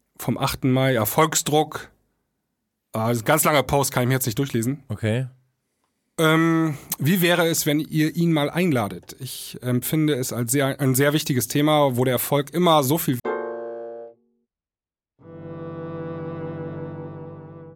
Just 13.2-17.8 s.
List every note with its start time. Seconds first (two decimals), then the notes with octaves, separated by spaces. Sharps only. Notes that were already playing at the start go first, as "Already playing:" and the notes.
13.25 A#2 A#3 F4 F#4 G#4 A4 C5
15.23 G1 E3